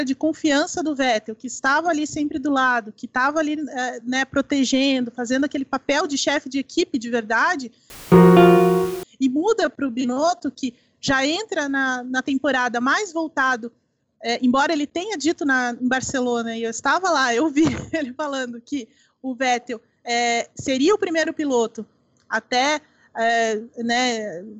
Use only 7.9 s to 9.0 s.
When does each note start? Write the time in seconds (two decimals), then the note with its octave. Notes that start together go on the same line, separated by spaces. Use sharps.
8.12 F3 F#4 A#4
8.37 F4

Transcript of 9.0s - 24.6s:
e muda para o Binotto, que já entra na, na temporada mais voltado é, embora ele tenha dito na, em Barcelona, e eu estava lá, eu vi ele falando que o Vettel é, seria o primeiro piloto até é, né,